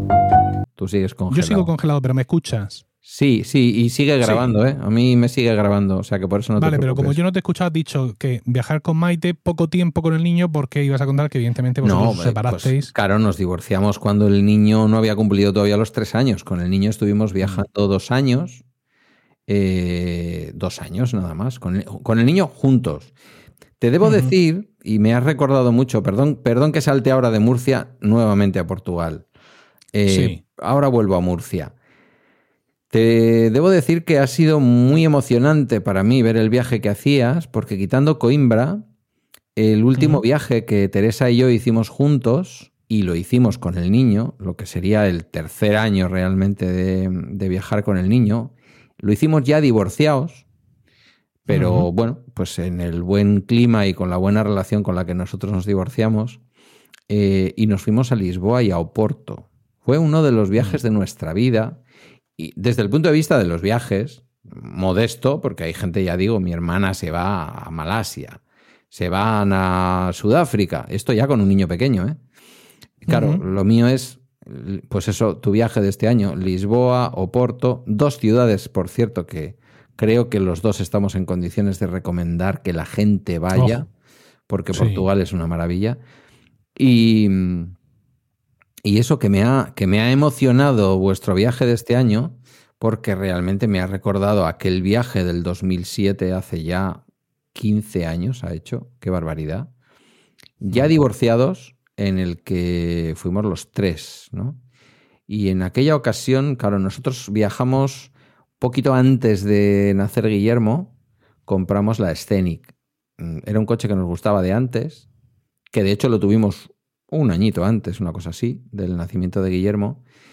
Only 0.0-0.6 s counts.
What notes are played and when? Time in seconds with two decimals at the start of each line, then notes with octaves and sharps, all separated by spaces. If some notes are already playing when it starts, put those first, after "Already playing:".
Already playing: G1 G2
0.10 F5
0.32 G1 F#5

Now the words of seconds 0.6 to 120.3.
Tú sigues congelado. Yo sigo congelado, pero ¿me escuchas? Sí, sí, y sigue grabando, ¿eh? A mí me sigue grabando, o sea que por eso no vale, te Vale, pero como yo no te he escuchado, has dicho que viajar con Maite, poco tiempo con el niño, porque ibas a contar que evidentemente vosotros no, os separasteis. Pues, claro, nos divorciamos cuando el niño no había cumplido todavía los tres años. Con el niño estuvimos viajando dos años eh, dos años nada más, con el, niño juntos. Te debo decir, y me has recordado mucho, perdón, perdón que salte ahora de Murcia nuevamente a Portugal. Eh, Sí. Ahora vuelvo a Murcia. Te debo decir que ha sido muy emocionante para mí ver el viaje que hacías, porque quitando Coimbra, el último viaje que Teresa y yo hicimos juntos, y lo hicimos con el niño, lo que sería el tercer año realmente de, de viajar con el niño, lo hicimos ya divorciados, pero bueno, pues en el buen clima y con la buena relación con la que nosotros nos divorciamos, eh, y nos fuimos a Lisboa y a Oporto. Fue uno de los viajes de nuestra vida, y desde el punto de vista de los viajes, modesto, porque hay gente, ya digo, mi hermana se va a Malasia, se van a Sudáfrica, esto ya con un niño pequeño, ¿eh? Claro, lo mío es, pues eso, tu viaje de este año, Lisboa, Oporto, dos ciudades, por cierto, que creo que los dos estamos en condiciones de recomendar que la gente vaya, porque Sí. Portugal es una maravilla. Y, y eso que me, ha, que me ha emocionado vuestro viaje de este año, porque realmente me ha recordado aquel viaje del 2007, hace ya 15 años, ha hecho, qué barbaridad. Ya divorciados, en el que fuimos los tres, ¿no? Y en aquella ocasión, claro, nosotros viajamos poquito antes de nacer Guillermo, compramos la Scenic. Mm, Era un coche que nos gustaba de antes, que de hecho lo tuvimos un añito antes, una cosa así, del nacimiento de Guillermo,